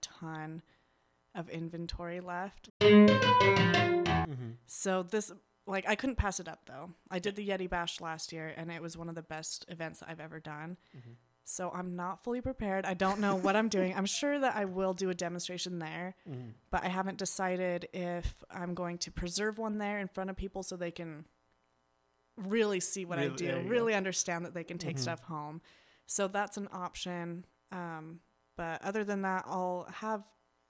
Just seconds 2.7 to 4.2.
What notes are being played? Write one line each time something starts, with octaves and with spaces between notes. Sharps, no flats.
G#3
C5
B4
G3
F3
F4
E2